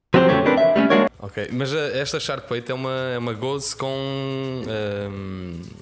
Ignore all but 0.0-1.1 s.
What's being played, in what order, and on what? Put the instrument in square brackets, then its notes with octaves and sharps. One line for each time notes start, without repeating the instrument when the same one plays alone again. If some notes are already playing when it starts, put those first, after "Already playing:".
[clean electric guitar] F3 F#3 C4 G4 C5
E2 C#3 A3 G4 C#5
C4 D4 A#4 B4
E5
G3 A3 C4 C#4
G#3 A#3 D4 F#4 A#4 C#5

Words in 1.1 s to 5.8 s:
Ok, mas eh, esta Shark Plate é uma, é uma goze com um, ehm,